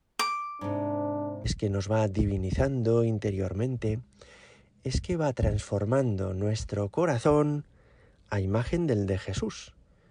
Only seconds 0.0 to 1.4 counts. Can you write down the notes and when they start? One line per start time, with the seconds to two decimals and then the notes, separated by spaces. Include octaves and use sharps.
0.19 D6
0.61 G#2 C3 D4